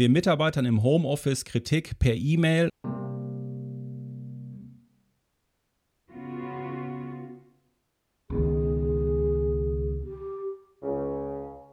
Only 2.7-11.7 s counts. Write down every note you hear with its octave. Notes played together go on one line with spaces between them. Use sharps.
C3 G3 A#3
C#3 B3 F4 F#4
C#2 B2 D#3 G#4
G4
C#2 C#3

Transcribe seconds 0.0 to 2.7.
wir Mitarbeitern im Homeoffice Kritik per E-Mail